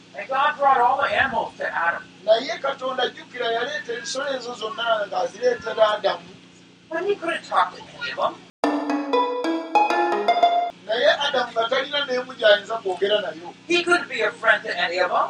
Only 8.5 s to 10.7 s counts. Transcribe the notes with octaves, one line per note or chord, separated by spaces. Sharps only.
D4
C#4
B4
E4
G#5
F4
G#3
F5
F5